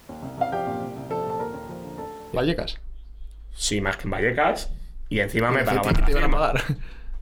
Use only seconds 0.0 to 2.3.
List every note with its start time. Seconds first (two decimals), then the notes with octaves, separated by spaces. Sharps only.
0.09 D#2
0.23 C2
0.37 C2 F5
0.52 F3 G4 G5
0.67 A#2
0.81 C2
0.96 C2
1.10 F3 A4 A5
1.26 A#2 A5
1.39 D#2 A#4 A#5
1.54 D#2
1.69 F3
1.84 D3
1.98 D2 A4 A5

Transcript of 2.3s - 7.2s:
Vallecas. Sí, más que en Vallecas. Y encima me ¿Qué pagaban te, te iban a pagar?